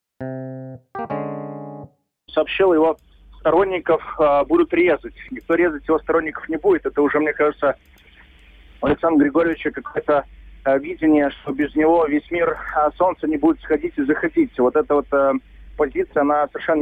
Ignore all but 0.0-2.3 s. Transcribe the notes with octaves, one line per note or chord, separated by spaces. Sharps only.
C3
A#3 G4
D3 G#3 C#4